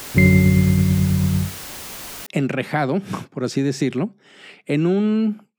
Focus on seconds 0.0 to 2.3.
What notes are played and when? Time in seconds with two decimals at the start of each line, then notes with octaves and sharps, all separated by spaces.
0.15 A1 F#2 D3 F#3 C7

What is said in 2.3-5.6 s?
enrejado, por así decirlo, en un,